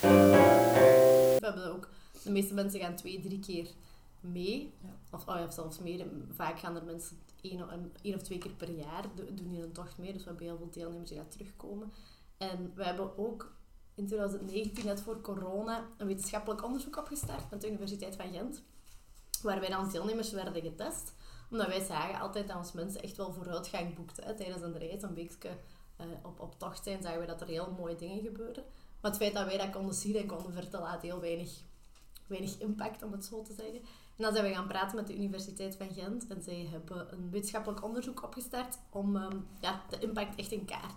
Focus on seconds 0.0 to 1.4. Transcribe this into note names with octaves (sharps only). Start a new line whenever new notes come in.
G2 F3 D5 G5
A#2 C#4 E4 F#5
C3 F#4